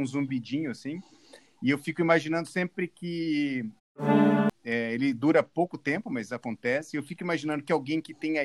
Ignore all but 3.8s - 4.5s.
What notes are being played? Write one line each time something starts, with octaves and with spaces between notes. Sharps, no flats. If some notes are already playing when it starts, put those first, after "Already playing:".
D3 G#3 A3 D4